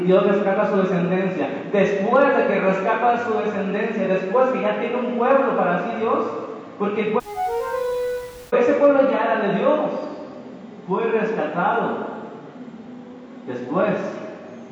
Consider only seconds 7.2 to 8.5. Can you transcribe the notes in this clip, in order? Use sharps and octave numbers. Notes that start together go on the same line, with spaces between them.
G#4
F#5
A#4
C5
B4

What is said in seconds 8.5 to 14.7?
ese pueblo ya era de Dios, fue rescatado. Después